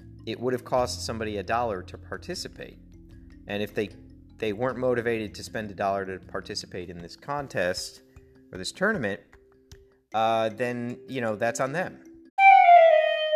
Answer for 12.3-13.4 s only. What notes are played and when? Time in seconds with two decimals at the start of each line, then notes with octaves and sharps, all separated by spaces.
12.38 G5
12.50 F#5
12.64 F5
12.76 E5
12.90 D#5